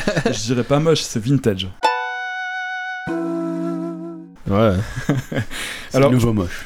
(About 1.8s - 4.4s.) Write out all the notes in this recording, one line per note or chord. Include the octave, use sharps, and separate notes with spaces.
B4 F#5 A5
F3 C#4 E4